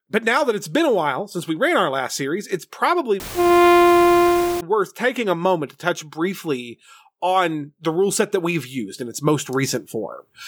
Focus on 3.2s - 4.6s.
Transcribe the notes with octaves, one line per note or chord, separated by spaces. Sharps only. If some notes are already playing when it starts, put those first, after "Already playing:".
F4